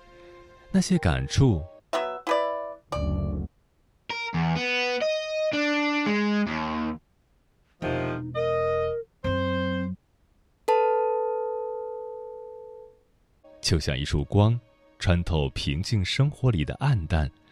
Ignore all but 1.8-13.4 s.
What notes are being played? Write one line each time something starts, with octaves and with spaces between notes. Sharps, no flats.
F#3 B3 E5
E4 B4 D5
F#1 D2 D5
A#4
E2
B3
D#5
D4
G#3
D#2
E1 C3 D#3 F3 D#4
A#4 D#5
F#2 F#3 C4 C5
A4 B4 A5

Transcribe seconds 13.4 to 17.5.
就像一束光，穿透平静生活里的暗淡，